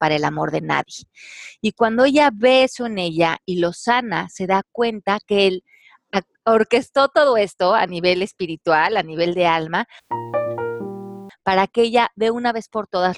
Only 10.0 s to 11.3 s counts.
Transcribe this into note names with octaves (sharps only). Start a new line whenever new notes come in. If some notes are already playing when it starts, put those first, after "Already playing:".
A#2 A#5
D5
A#2
A#4
G3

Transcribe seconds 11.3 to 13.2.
para que ella de una vez por todas